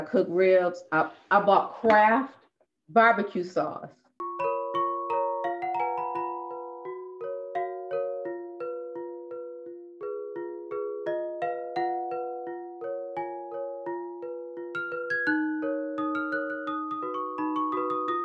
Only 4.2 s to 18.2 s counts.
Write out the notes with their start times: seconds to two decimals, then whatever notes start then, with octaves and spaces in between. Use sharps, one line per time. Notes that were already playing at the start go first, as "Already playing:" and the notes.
Already playing: F4 C#6
4.39 A#4 C#5 B5
4.74 F4 C#6
5.10 A#4 C#5 A#5
5.44 F4 F5
5.62 F#5
5.75 A#5
5.80 B4 G#5
5.98 B5
6.15 F4 B5
6.51 B4
6.85 F#4
7.21 A#4 C#5
7.55 F#4 F5
7.91 A#4 C#5
8.25 F4
8.60 B4
8.96 F4
9.31 B4
9.66 F4
10.01 G#4 B4
10.36 F4
10.71 G#4 B4
11.06 F4 D#5
11.42 B4 F5
11.76 F4 F#5
12.11 B4
12.47 F4
12.81 A#4 C#5
13.17 F4 G#5
13.52 A#4 C#5
13.86 F4
14.22 B4
14.57 F4
14.75 F6
14.92 B4
15.10 G#6
15.27 D#4 F#6
15.62 A#4 C#5
15.98 D#4 D#6
16.15 F6
16.32 A#4 C#5 F#6
16.50 F#6
16.67 D#4 D#6
16.91 D#6
17.02 F#4 B4
17.14 C#6
17.38 D#4 B5
17.56 C#6
17.72 F#4 B4 D#6
17.90 D#6
18.08 F4 D#6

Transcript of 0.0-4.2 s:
cook ribs, I, I bought Kraft barbecue sauce.